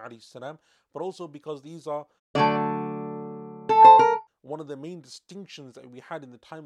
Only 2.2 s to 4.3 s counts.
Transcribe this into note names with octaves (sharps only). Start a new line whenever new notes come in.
D3 F#3 A3 D5
A4
C5
A#4